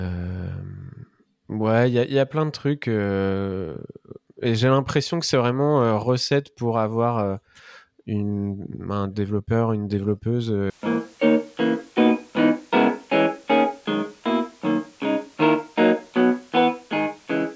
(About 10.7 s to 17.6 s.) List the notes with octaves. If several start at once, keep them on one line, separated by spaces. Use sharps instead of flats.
G#2 E3 A#3
D#3 A#3 D#4 A#4 C#5
C#3 E3 A#3
B2 A#3 D#4 F#4 B4
G#2 E3 B3 D#4
C#3 G#3 B3 E4 A#4
E3 G#3 C#4
D#3 A#3 C#4 G#4
F#2 D#3 G#3
B2 A#3 E4
F#2 D#3 A#3
C#3 G#3 D#4
D#2 D#3 A#3 E4 A#4
F#3 A#3 D#4
B2 F#3 B3
E3 B3 F#4 B4
G#2 D#3 G#3 D#4 G#4
C#3 E3 G#3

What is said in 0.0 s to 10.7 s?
ouais, il y, a plein de trucs. et j'ai l'impression que c'est vraiment recette pour avoir une, un développeur, une développeuse